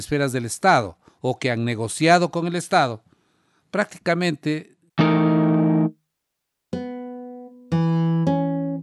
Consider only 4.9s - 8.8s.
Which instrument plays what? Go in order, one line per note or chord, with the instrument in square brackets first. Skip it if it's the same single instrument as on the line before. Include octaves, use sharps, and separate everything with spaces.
[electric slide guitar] E3 A3 D#4 A#4
[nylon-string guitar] B3
E3
C#4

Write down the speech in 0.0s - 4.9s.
esferas del Estado o que han negociado con el Estado, prácticamente